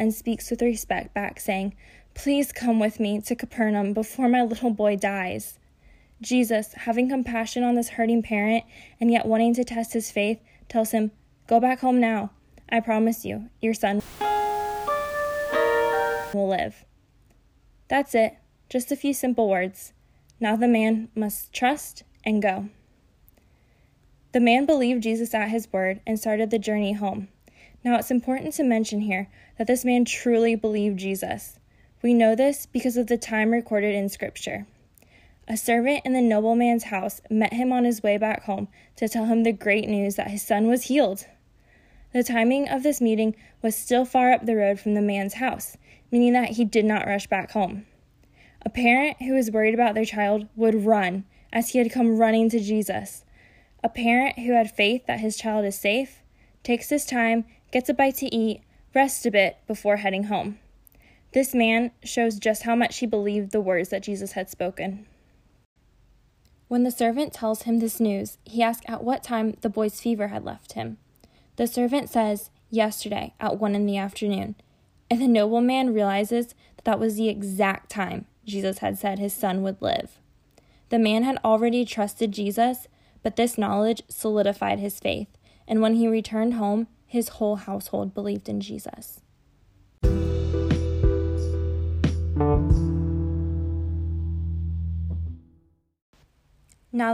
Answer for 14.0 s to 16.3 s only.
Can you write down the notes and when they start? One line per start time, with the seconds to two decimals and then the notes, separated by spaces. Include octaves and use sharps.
14.21 G#4 F5
14.87 D5 D6
15.52 E4 A#4 C#5 D#5
15.93 G5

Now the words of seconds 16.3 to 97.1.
will live. That's it, just a few simple words. Now the man must trust and go. The man believed Jesus at his word and started the journey home. Now it's important to mention here that this man truly believed Jesus. We know this because of the time recorded in Scripture. A servant in the nobleman's house met him on his way back home to tell him the great news that his son was healed. The timing of this meeting was still far up the road from the man's house, meaning that he did not rush back home. A parent who was worried about their child would run, as he had come running to Jesus. A parent who had faith that his child is safe takes his time, gets a bite to eat, rests a bit before heading home. This man shows just how much he believed the words that Jesus had spoken. When the servant tells him this news, he asks at what time the boy's fever had left him. The servant says, Yesterday, at one in the afternoon. And the nobleman realizes that that was the exact time Jesus had said his son would live. The man had already trusted Jesus, but this knowledge solidified his faith, and when he returned home, his whole household believed in Jesus. Now